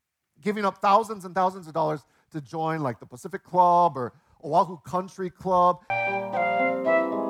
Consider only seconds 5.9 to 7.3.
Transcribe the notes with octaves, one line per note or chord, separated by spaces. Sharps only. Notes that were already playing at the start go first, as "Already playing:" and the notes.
Already playing: A#2 A#3 G5
G3
F3 F5 G5
C4
E3 E5
G#3